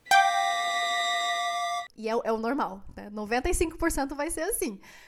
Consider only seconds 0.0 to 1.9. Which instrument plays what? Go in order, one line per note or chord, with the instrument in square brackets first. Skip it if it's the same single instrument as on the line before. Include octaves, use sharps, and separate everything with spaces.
[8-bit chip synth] F5 D6 [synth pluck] G5 [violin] A#6 B6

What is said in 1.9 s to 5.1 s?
E é, é o normal, né? 95% vai ser assim.